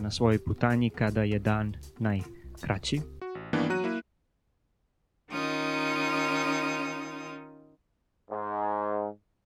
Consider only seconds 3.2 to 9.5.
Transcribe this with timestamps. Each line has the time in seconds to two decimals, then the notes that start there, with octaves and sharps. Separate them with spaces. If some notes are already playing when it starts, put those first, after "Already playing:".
3.22 F#4
3.35 A1
3.53 G2 D#3 E3 A#3 B3 D4
3.70 F#3 F#4 A#5 F#6 D#7
3.84 A#3 E4
5.31 D#3 C#4 D#4 F4 D#6
8.31 G#2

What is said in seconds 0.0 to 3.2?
na svojoj putanji kada je dan najkraći,